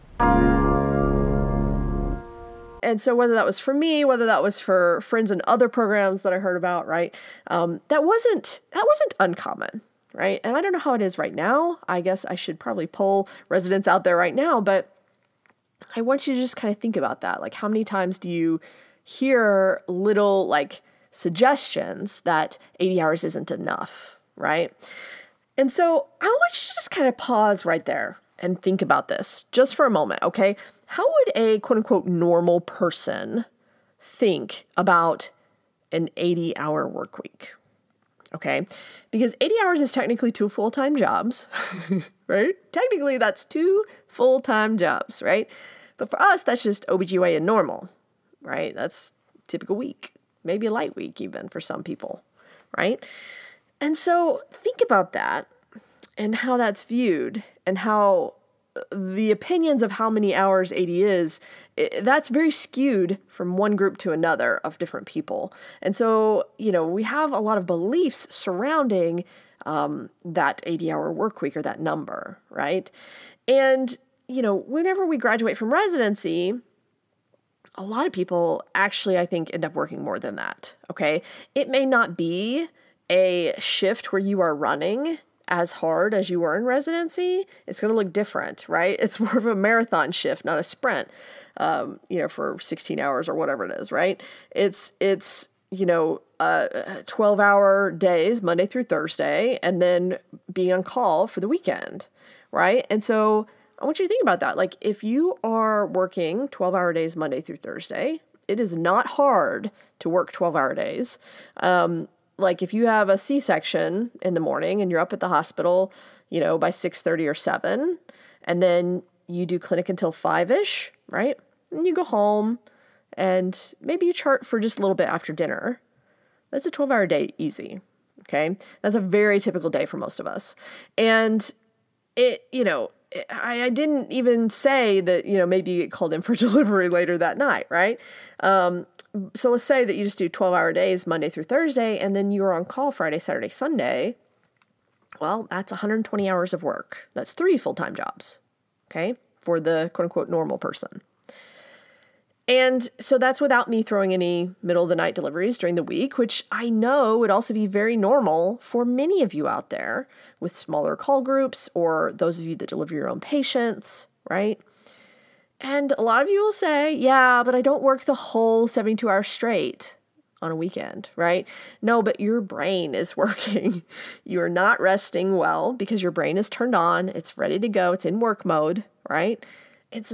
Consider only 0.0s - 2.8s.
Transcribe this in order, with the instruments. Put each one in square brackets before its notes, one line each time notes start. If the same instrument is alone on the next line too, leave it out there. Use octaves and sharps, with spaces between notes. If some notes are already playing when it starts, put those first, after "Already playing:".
[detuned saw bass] D#1 [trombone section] C#2 [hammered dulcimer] A#3 F4 F5
[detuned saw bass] E1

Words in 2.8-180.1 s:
and so whether that was for me, whether that was for friends and other programs that I heard about, right? Um, that wasn't that wasn't uncommon, right? And I don't know how it is right now. I guess I should probably pull residents out there right now, but I want you to just kind of think about that. Like, how many times do you hear little like suggestions that 80 hours isn't enough, right? And so I want you to just kind of pause right there and think about this just for a moment, okay? How would a quote unquote normal person think about an 80 hour work week? Okay, because 80 hours is technically two full time jobs, right? Technically, that's two full time jobs, right? But for us, that's just OBGYN normal, right? That's typical week, maybe a light week even for some people, right? And so think about that and how that's viewed and how the opinions of how many hours 80 is that's very skewed from one group to another of different people. And so you know we have a lot of beliefs surrounding um, that 80 hour work week or that number right? And you know whenever we graduate from residency a lot of people actually i think end up working more than that okay? It may not be a shift where you are running as hard as you were in residency, it's going to look different, right? It's more of a marathon shift, not a sprint. Um, you know, for 16 hours or whatever it is, right? It's it's you know, uh, 12 hour days, Monday through Thursday, and then being on call for the weekend, right? And so I want you to think about that. Like, if you are working 12 hour days Monday through Thursday, it is not hard to work 12 hour days. Um, like if you have a C-section in the morning and you're up at the hospital, you know, by 6:30 or 7, and then you do clinic until 5ish, right? And you go home and maybe you chart for just a little bit after dinner. That's a 12-hour day easy. Okay? That's a very typical day for most of us. And it, you know, I, I didn't even say that, you know, maybe you get called in for delivery later that night, right? Um, so let's say that you just do 12 hour days Monday through Thursday and then you're on call Friday, Saturday, Sunday. Well, that's 120 hours of work. That's three full time jobs, okay, for the quote unquote normal person. And so that's without me throwing any middle of the night deliveries during the week, which I know would also be very normal for many of you out there with smaller call groups or those of you that deliver your own patients, right? And a lot of you will say, yeah, but I don't work the whole 72 hours straight on a weekend, right? No, but your brain is working. You're not resting well because your brain is turned on, it's ready to go, it's in work mode, right? It's